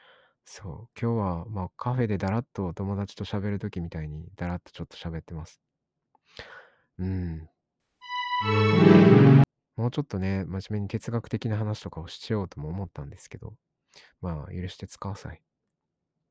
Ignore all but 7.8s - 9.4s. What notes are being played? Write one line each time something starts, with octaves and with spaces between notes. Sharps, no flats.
B5
G#2 A4 C#6 E6
D3 E3 F#3 G#3 E4 G4
A#2 C#3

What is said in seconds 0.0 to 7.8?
そう。今日は、まあ、カフェでだらっと友達と喋るときみたいにだらっとちょっと喋ってます。うん。